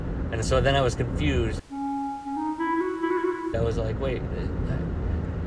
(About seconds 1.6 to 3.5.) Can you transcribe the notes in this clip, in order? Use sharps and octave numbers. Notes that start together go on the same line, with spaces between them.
C#4
C#4
D#4
E4
E4
F#4
E4
F#4
E4
F#4
E4